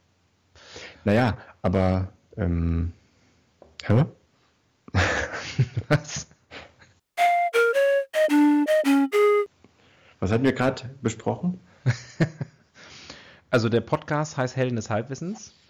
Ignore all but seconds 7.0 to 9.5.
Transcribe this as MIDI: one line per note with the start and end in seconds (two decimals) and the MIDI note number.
7.18 7.47 77
7.53 7.73 70
7.74 7.99 73
8.14 8.26 75
8.30 8.63 62
8.67 8.80 75
8.85 9.04 61
9.12 9.40 68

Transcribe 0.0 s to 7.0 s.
Naja, aber ähm, hä? Was?